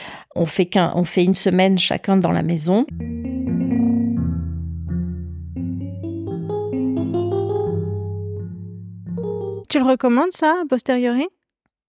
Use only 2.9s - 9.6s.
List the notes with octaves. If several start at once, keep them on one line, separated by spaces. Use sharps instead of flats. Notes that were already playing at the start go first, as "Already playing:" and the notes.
Already playing: E2 E3
A#3
C4
G#2 F3 A#3
C4
A#3
E2 C3 E3
E2 C#3 F3
G2 F3 C4
C#4
E4
G#2 E3 G4
G#4
C4
G#2 E3 E4
F4
G4
G#4
G2 E3
G#2 F3
G#2 F3
A#4
G#4
G4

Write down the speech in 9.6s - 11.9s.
Tu le recommandes ça, a posteriori?